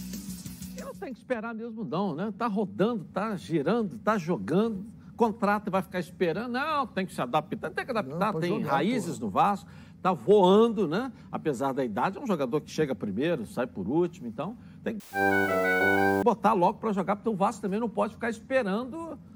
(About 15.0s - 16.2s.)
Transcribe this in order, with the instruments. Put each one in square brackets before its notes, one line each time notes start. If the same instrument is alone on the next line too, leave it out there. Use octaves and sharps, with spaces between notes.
[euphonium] G2 [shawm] G5
[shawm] F#5
[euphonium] F#2 [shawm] E5
[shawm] F#5
[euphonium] G2 [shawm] F#5
[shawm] G5